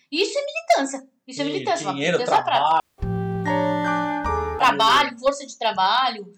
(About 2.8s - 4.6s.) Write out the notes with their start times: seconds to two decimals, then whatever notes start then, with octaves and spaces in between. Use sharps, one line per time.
3.02 A2 F3 G4
3.46 D4 C#5 A#5 A#6
3.85 G#5 D6 F#6 G6
4.24 D#2 G#4 A4 A#5 D6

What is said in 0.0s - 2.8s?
Isso é militância. Isso é militância. dinheiro, militância trabalho.